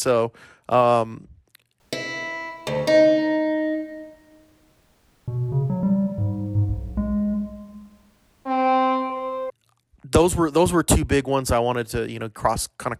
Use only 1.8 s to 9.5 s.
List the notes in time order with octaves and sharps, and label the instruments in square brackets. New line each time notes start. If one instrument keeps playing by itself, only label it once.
[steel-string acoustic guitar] E4
D2
D#4
[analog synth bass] B2
C#3
F#3
G3
G#2
G#2
B1
G#3
[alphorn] C4
C5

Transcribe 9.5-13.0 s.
those were those were two big ones I wanted to you know cross kind of